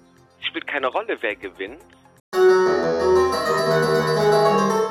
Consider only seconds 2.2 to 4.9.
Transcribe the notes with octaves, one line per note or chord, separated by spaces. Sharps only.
F#3 F#5
F#3
E2
E2
F#3
C4
D#3 E5
D#2 D#5
E5
D#2 F#5
D#2 E5
F#5
D#2
E5
G#3 F#5
D#3 E5
C#5
C2
C5
A4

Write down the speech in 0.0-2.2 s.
es spielt keine Rolle, wer gewinnt.